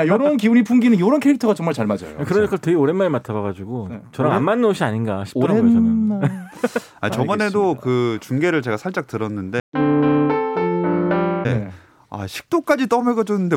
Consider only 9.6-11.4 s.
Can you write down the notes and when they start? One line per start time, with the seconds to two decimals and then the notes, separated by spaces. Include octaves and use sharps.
9.75 D3 C4
10.02 C4
10.30 A4
10.56 F3 A4
10.84 G2
11.11 G3